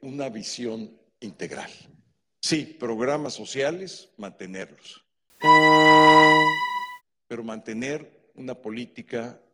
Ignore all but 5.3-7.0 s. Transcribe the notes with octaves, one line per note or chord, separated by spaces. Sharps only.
D#3 B5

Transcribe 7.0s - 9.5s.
pero mantener una política